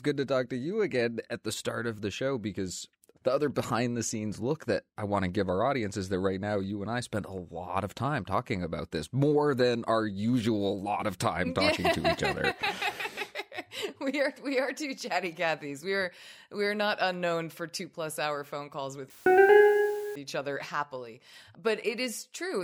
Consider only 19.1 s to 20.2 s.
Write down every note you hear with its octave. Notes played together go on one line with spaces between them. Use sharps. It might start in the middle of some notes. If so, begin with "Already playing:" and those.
F#4
G4
G#4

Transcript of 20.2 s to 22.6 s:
each other happily. But it is true.